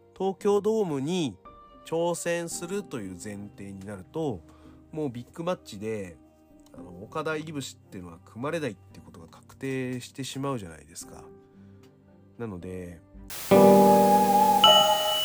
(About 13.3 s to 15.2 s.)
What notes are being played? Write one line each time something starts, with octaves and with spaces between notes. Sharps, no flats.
A#1 D#3 G3 B3 G#5
D#5 F5 E6 F#7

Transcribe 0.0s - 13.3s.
東京ドームに挑戦するという前提になるともうビッグマッチであの岡田いぶしっていうのは組まれないってことが確定してしまうじゃないですか。なので